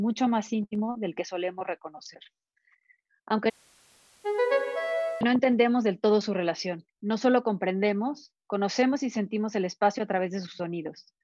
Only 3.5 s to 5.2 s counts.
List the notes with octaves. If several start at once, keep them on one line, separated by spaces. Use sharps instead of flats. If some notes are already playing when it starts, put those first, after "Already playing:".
G#4
B4
C#5
E5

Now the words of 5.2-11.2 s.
no entendemos del todo su relación, no solo comprendemos, conocemos y sentimos el espacio a través de sus sonidos.